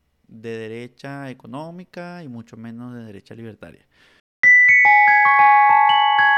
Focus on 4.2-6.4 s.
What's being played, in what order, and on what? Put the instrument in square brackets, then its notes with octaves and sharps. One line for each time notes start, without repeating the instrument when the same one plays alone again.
[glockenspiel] B6
C#7
G#5
G#6
C#6
G#5
A5
F#7
G#6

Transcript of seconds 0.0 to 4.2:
de derecha económica y mucho menos de derecha libertaria.